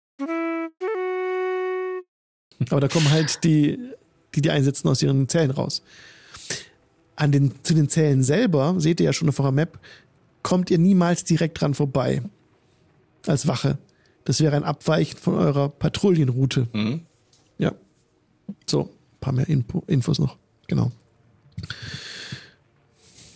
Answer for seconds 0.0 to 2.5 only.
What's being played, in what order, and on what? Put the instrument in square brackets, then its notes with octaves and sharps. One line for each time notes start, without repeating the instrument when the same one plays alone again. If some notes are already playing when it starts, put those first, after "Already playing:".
[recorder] C#4
E4
F#4
A4
F#4